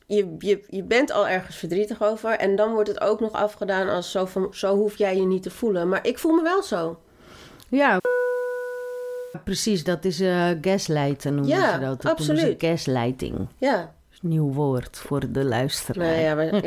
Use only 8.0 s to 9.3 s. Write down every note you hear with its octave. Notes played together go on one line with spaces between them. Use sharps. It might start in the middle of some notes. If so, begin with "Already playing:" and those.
B4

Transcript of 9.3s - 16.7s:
precies. Dat is eh gaslighten noemen Ja, ze dat. Dat absoluut. gaslighting. Ja, Nieuw woord voor de luisteraar. nou ja, maar,